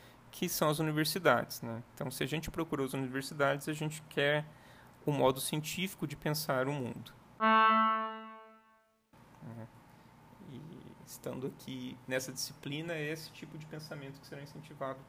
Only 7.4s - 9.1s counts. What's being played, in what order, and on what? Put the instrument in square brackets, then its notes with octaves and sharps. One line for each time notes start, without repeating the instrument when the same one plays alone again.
[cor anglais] A3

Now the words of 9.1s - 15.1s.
Né? E estando aqui nessa disciplina, é esse tipo de pensamento que será incentivado